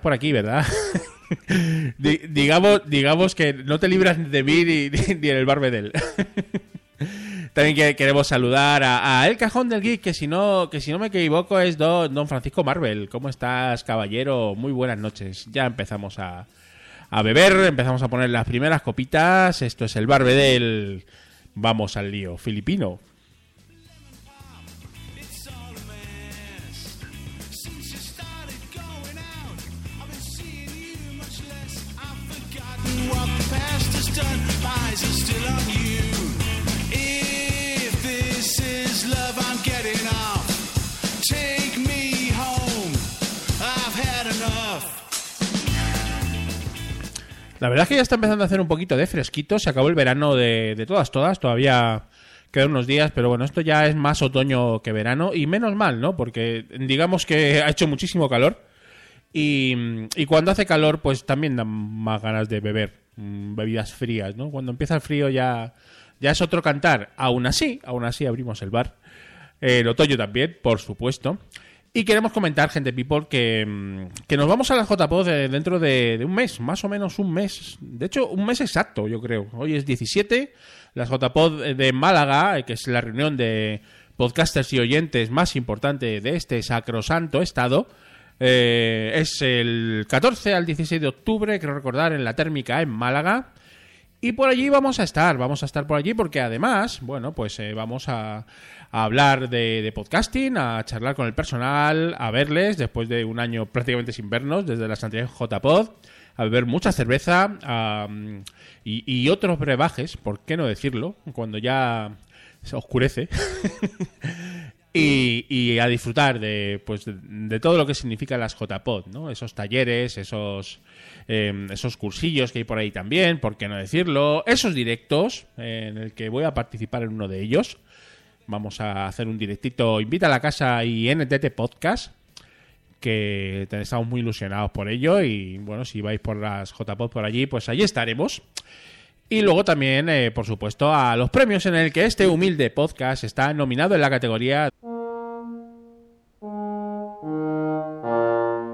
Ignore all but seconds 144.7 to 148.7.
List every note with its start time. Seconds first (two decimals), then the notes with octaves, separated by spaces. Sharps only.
144.84 A#3
146.43 G#3
147.23 D#3
148.03 A#2